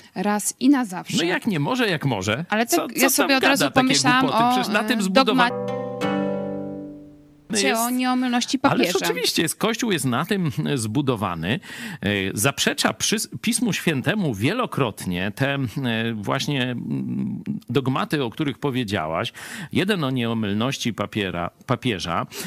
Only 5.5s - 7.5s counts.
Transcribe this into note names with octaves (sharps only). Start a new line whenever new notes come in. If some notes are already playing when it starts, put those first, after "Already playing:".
Already playing: B2 G3
C4
G2 D3 G3 C#4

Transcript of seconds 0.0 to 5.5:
raz i na zawsze. No jak nie może, jak może. Ale Co- tak, co ja tam sobie od razu pomyślałam o na tym e, zbudowany